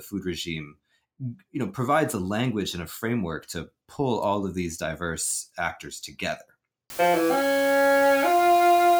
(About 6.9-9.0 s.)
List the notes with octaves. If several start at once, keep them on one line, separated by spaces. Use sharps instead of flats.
F3
E3
C#4
F4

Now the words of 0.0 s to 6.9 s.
food regime you know provides a language and a framework to pull all of these diverse actors together